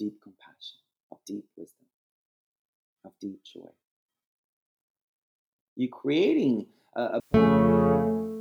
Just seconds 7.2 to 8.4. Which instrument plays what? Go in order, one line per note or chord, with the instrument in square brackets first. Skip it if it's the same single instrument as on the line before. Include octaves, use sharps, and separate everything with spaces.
[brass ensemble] F2 C#3 [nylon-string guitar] A3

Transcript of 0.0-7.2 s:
deep compassion, of deep wisdom, of deep joy. You're creating a, a